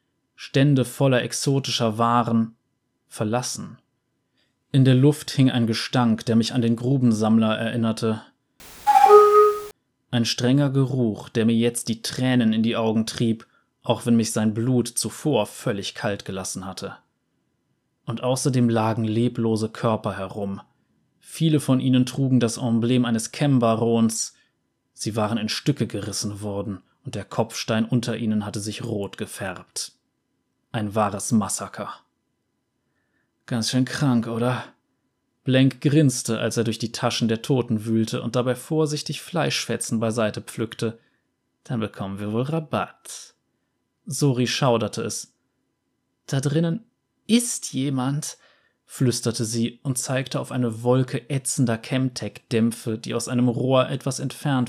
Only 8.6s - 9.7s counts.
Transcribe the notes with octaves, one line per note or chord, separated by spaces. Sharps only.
G#5
G5
G#5
G#4